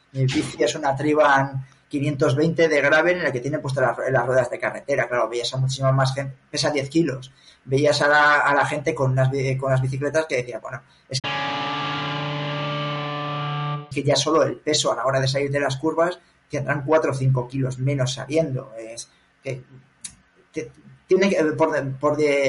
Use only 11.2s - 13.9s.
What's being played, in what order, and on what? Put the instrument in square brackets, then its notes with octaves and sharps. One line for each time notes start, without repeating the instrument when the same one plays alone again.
[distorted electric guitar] D3 C#4